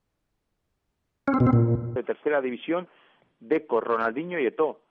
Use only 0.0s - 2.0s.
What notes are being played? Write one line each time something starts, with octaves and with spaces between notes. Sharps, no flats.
C#4
C4
B2
C4
A#2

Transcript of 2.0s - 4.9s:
de tercera división, Deco, Ronaldinho y Eto.